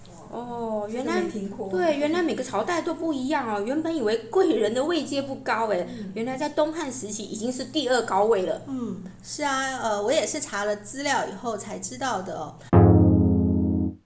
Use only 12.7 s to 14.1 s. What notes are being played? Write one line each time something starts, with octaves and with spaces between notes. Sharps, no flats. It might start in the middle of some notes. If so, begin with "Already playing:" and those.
F2 G#2